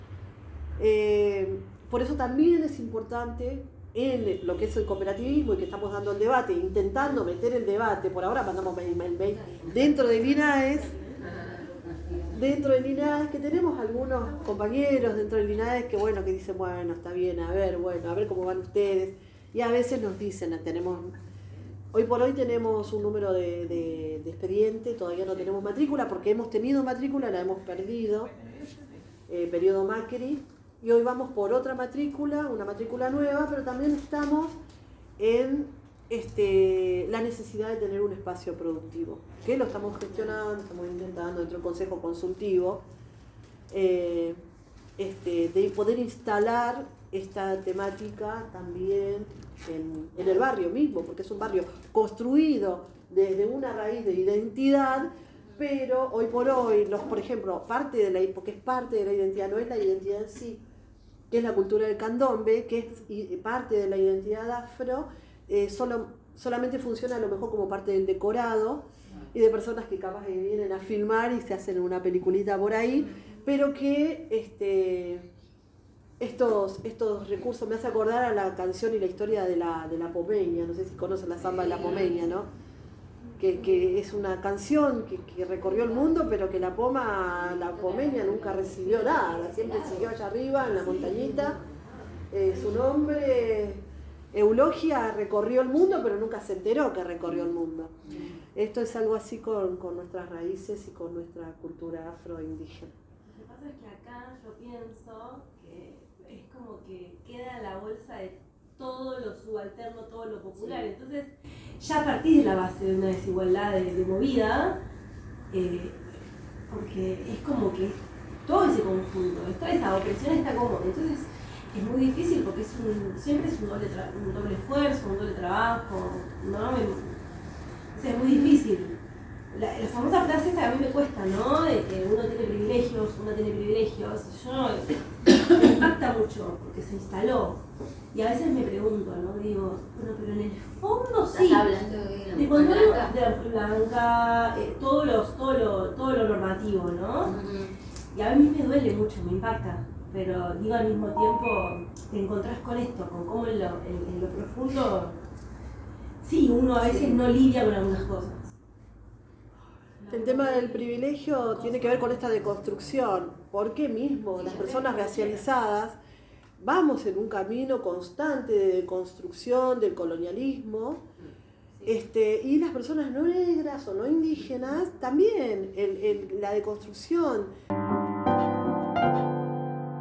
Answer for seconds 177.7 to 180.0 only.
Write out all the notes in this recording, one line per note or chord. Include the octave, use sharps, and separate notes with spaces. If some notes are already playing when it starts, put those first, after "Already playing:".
Already playing: G#2 G3 D4
G#2 G3 D4
G#2 F3 B3 D4 G5
G#2 F3 B3 D4
F5
D3 F3 B3 G5